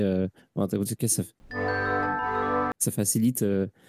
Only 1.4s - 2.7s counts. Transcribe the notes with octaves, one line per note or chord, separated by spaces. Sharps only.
G2 D3 B3 A6
G6
E6
A5
G2 D3 B3 B5
E6
D6